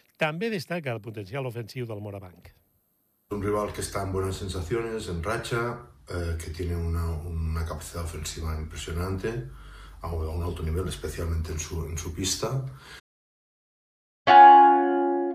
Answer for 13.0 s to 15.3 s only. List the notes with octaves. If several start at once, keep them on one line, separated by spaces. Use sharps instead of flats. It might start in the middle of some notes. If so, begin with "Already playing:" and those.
C#4 F4 F#5 G#5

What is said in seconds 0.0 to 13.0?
també destaca el potencial ofensiu del Morabanc. Un rival que está en buenas sensaciones, en racha, eh, que tiene una, una capacidad ofensiva impresionante, a un a un alto nivel, especialmente en su, en su pista,